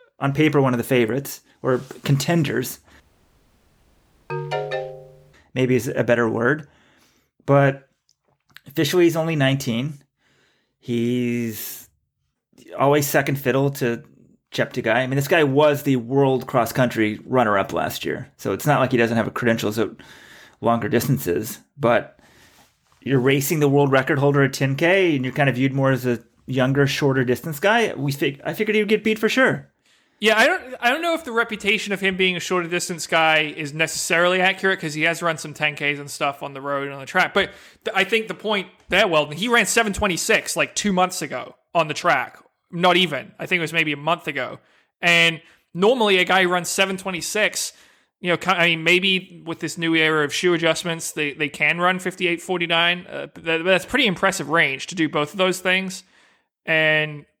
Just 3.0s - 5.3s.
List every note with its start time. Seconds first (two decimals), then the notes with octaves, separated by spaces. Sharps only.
4.30 D3 F#4
4.51 G#4 C5 D5 D#5 F#5 A#5
4.71 G4 C5 D#5 G5